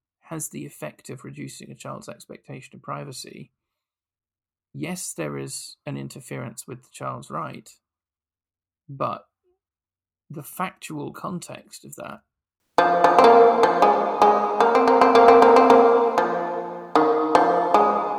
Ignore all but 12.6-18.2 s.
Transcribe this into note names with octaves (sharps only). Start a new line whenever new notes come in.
F3
F3
C4
A#3
F3
G#3
G#3
A#3
C4
A#3
C4
A#3
C4
A#3
C4
A#3
F3
D#3
F3
G#3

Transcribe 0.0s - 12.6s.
has the effect of reducing a child's expectation of privacy, yes, there is an interference with the child's right, but the factual context of that